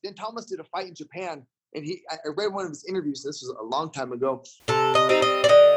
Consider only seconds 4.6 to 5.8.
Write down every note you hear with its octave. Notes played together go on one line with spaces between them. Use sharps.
C3 A4
D#5
G3 C4 D#4
D#5
D5
D3 D#5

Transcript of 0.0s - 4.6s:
Dan Thomas did a fight in Japan, and he I read one of his interviews. This was a long time ago,